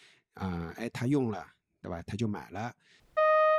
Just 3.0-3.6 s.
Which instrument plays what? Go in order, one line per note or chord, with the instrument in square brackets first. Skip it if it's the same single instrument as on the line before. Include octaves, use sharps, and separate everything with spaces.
[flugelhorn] D#5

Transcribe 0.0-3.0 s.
啊、哎他用了对吧，他就买了，